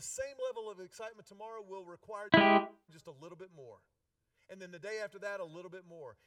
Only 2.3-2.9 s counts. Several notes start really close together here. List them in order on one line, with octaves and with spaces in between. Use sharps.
E4 G#3 G4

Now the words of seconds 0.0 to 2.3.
same level of excitement tomorrow, will require